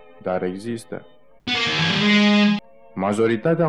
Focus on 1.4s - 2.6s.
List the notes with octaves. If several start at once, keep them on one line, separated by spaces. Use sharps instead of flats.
B3
A#3
D#3
E3
G3
G#3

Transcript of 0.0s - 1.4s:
dar există.